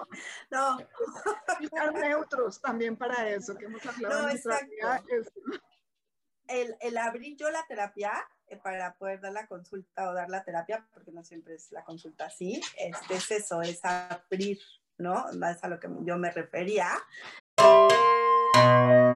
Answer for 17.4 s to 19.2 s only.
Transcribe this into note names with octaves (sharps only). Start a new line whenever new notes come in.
G3 E5 C6
A#3
B2
D#5